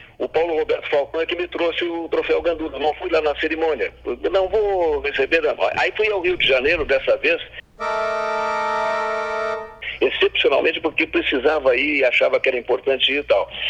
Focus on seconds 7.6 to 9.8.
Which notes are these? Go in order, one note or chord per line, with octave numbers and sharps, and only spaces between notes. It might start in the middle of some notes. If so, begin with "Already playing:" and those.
A3 A4 A#4 D#5 E5 D6